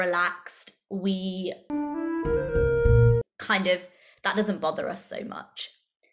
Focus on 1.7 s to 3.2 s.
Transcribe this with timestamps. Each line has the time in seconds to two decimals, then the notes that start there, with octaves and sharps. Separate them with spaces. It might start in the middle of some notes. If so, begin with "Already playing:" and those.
Already playing: D4
1.94 E4
2.24 D3 A#4
2.37 C5
2.49 A#4
2.55 C3
2.85 A#2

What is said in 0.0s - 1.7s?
relaxed, we